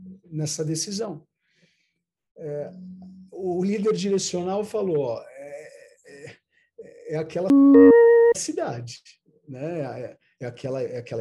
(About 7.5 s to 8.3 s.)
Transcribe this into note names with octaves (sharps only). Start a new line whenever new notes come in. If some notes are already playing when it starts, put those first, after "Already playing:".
Already playing: C#4
A#4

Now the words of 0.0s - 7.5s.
nessa decisão. É, o líder direcional falou: ó, é, é, é, aquela